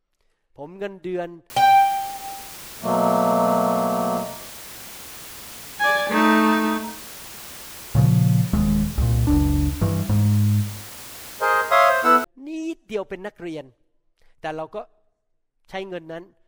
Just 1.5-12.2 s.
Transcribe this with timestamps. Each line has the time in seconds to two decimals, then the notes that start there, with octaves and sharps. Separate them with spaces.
1.56 G5
2.82 B2 F#3 A3 A#3
5.80 D5 G#5
6.11 A3 D#4
7.95 A#2 C#3 E3 F3
8.53 E1 D#2 G#3
8.98 C2 A#2
9.27 F#1 C#2 D4
9.81 G2 E3
10.09 G#2
11.41 G#4 A#4 C5 D#5
11.71 C#5 E5 F5 C6 D#6
11.89 C5
12.04 B3 E4 A4 F#5 E6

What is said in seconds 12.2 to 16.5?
นิดเดียวเป็นนักเรียนแต่เราก็ใช้เงินนั้น